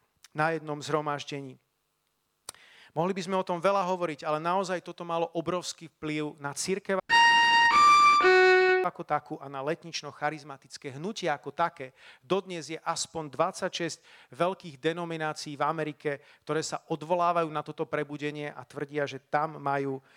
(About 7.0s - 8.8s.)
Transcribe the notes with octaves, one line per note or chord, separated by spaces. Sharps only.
A#5
D6
F#4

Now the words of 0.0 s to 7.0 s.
na jednom zhromaždení. Mohli by sme o tom veľa hovoriť, ale naozaj toto malo obrovský vplyv na církev